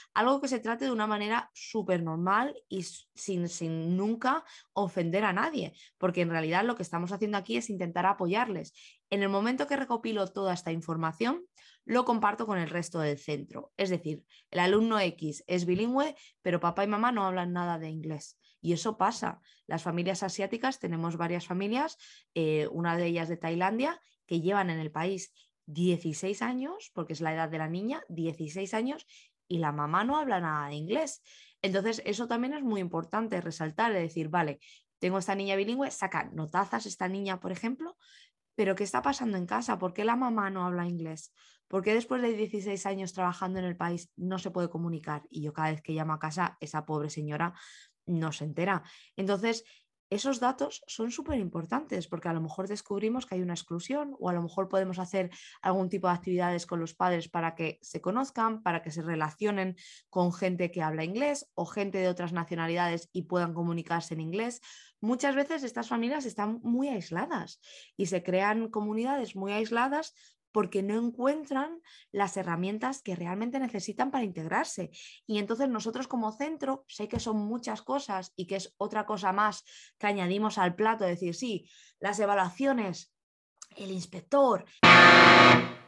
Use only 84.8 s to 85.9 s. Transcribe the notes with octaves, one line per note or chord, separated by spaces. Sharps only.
B2 F3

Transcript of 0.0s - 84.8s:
algo que se trate de una manera súper normal y sin, sin nunca ofender a nadie, porque en realidad lo que estamos haciendo aquí es intentar apoyarles. En el momento que recopilo toda esta información, lo comparto con el resto del centro. Es decir, el alumno X es bilingüe, pero papá y mamá no hablan nada de inglés. Y eso pasa. Las familias asiáticas, tenemos varias familias, eh, una de ellas de Tailandia, que llevan en el país 16 años, porque es la edad de la niña, 16 años, y la mamá no habla nada de inglés. Entonces, eso también es muy importante resaltar, de decir, vale, tengo esta niña bilingüe, saca notazas esta niña, por ejemplo, pero ¿qué está pasando en casa? ¿Por qué la mamá no habla inglés? ¿Por qué después de 16 años trabajando en el país no se puede comunicar? Y yo cada vez que llamo a casa, esa pobre señora no se entera. Entonces, esos datos son súper importantes porque a lo mejor descubrimos que hay una exclusión o a lo mejor podemos hacer algún tipo de actividades con los padres para que se conozcan, para que se relacionen con gente que habla inglés o gente de otras nacionalidades y puedan comunicarse en inglés. Muchas veces estas familias están muy aisladas y se crean comunidades muy aisladas porque no encuentran las herramientas que realmente necesitan para integrarse. Y entonces nosotros como centro, sé que son muchas cosas y que es otra cosa más que añadimos al plato, decir, sí, las evaluaciones, el inspector,